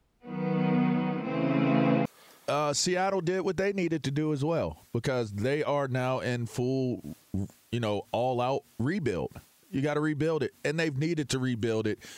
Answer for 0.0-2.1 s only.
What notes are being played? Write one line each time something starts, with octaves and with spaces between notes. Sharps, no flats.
D#3 F#3 B3
C#3 E3 A3 C4